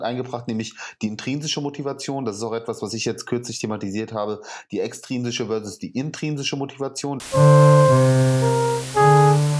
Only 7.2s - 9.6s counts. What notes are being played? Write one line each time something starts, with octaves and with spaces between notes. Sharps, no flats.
D3 C5
C3
A#4
D3 G#4